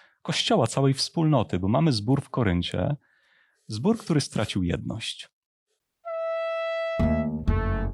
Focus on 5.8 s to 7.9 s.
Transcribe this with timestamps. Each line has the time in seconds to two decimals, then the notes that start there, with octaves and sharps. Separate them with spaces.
6.07 E5
6.99 D#2 A3
7.47 F#1 F2 A3